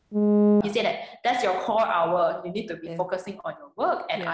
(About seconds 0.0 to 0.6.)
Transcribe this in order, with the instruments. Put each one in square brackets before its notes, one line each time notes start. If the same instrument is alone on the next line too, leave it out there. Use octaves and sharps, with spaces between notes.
[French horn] G#3